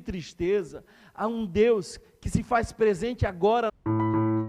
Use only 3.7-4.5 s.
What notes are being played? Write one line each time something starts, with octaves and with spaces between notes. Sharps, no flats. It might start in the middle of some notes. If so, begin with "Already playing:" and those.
A2
B5
A2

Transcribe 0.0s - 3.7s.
tristeza, há um Deus que se faz presente agora